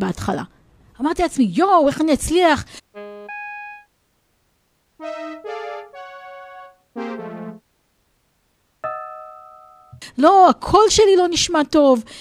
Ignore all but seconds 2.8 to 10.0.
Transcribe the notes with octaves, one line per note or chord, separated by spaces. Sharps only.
G#3
G#5
D#4 D#5 E5
G#4 A4 D5 F5
C#5 F#5
A#3 C4 G4 G#4 C5
F3 G#3 A3
D#5 F#5 D#6 E6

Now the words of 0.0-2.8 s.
בהתחלה. אמרתי לעצמי, יואו, איך אני אצליח?